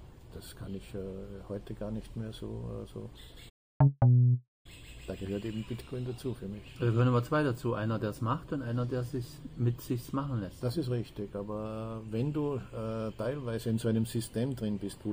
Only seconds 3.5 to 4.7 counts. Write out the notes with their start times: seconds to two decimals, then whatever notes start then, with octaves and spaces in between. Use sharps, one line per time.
3.80 C#3
4.02 B2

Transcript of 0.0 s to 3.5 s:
das kann ich äh, heute gar nicht mehr so, so.